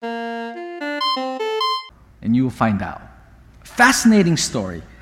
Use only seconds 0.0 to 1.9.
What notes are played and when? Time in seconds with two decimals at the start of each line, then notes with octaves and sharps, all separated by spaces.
0.03 A#3
0.56 F4
0.81 D4
1.01 C6
1.17 C4
1.40 A4
1.61 C6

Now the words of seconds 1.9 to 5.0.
and you will find out. Fascinating story.